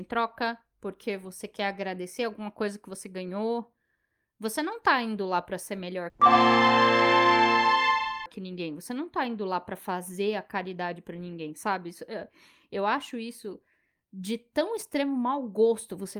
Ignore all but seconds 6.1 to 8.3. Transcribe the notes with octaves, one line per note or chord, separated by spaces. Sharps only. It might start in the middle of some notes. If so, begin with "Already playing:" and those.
A#2 C4 F#5 A5 C6 D6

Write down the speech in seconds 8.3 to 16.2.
que ninguém, você não tá indo lá para fazer a caridade para ninguém, sabe? Eh, eu acho isso de tão extremo mau gosto você